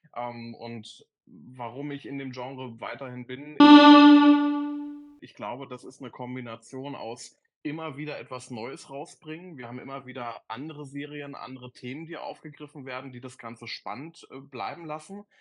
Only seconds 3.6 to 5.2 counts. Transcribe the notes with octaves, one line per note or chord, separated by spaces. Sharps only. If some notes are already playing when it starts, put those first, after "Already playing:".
Already playing: D4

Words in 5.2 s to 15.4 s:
Ich glaube, das ist eine Kombination aus immer wieder etwas Neues rausbringen. Wir haben immer wieder andere Serien, andere Themen, die aufgegriffen werden, die das Ganze spannend äh, bleiben lassen.